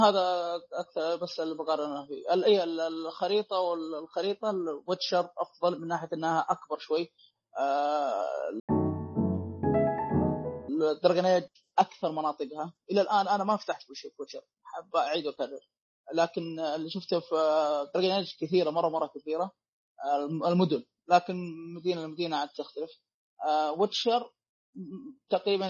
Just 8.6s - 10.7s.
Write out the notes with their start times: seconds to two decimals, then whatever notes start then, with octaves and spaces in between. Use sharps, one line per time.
8.69 F#2 D#3 F#3 A3 A5
9.15 F#2 E3 A3
9.63 E2 C#3 E3 G#3 G#5
9.74 E5
9.87 G#5
9.98 A5
10.09 E2 D#3 F#3 A3 G#5
10.21 D#5
10.45 B4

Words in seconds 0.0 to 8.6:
هذا أكثر بس اللي بقارنها فيه إيه، ال- الخريطة والخريطه ال Witcher أفضل من ناحية إنها أكبر شوي. آه